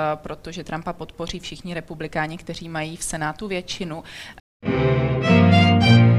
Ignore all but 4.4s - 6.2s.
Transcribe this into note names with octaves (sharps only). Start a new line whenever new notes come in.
D2 C3 E3
G2 F3 A#3 E5
F5
A#1 A#2 F3 G5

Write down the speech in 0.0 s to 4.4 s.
protože Trumpa podpoří všichni republikáni, kteří mají v Senátu většinu.